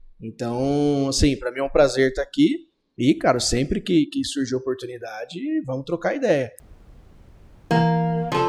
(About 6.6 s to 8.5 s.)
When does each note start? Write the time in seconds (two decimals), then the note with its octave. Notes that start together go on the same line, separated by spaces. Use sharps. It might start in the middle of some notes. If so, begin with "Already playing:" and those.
7.71 E3 A#3
8.32 F3 A4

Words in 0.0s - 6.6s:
Então, assim, para mim é um prazer estar aqui E, cara, sempre que, que surgir oportunidade, vamos trocar ideia.